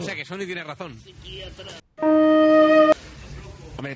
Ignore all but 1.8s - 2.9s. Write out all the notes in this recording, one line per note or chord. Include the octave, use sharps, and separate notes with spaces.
D#4 D#5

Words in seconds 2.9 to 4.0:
Hombre,